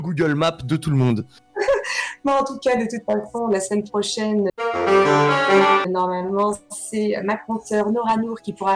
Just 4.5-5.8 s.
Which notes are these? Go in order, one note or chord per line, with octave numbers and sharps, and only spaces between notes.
A#3
F2
G3
D3
C#4
G3
D4